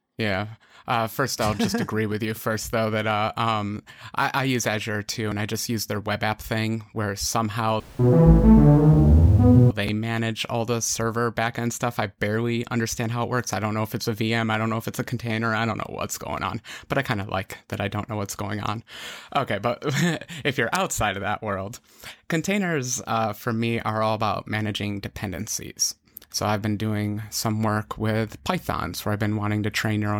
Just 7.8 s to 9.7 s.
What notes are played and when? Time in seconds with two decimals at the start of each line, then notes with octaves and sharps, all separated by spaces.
7.99 B2
8.12 E3
8.26 A1
8.44 A3
8.57 D3
8.77 D#3
8.93 D2
9.10 E2
9.25 G#2
9.39 B3
9.55 B2